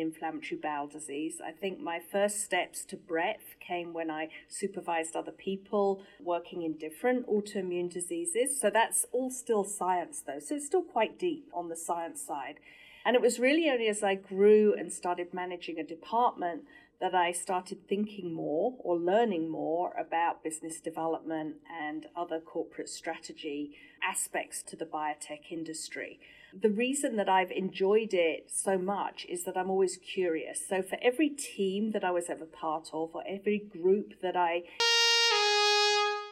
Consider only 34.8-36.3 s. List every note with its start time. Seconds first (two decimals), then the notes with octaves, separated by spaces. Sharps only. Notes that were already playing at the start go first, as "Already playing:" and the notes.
Already playing: A#4
35.32 G#4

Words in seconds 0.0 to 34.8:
inflammatory bowel disease. I think my first steps to breadth came when I supervised other people working in different autoimmune diseases. So that's all still science, though. So it's still quite deep on the science side. And it was really only as I grew and started managing a department that I started thinking more or learning more about business development and other corporate strategy aspects to the biotech industry. The reason that I've enjoyed it so much is that I'm always curious. So, for every team that I was ever part of, or every group that I